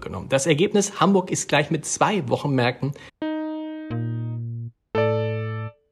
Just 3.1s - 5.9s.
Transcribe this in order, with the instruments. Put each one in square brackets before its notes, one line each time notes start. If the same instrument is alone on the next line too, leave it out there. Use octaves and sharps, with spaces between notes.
[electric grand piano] D#4
[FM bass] A#2
[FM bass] A2 [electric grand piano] A4 D5